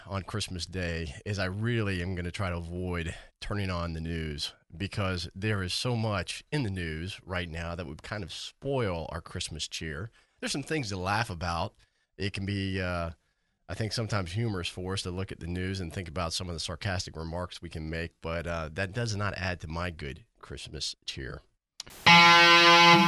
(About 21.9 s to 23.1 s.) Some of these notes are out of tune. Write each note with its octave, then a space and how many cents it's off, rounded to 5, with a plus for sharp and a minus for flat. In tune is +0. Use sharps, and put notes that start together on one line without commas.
F3 -40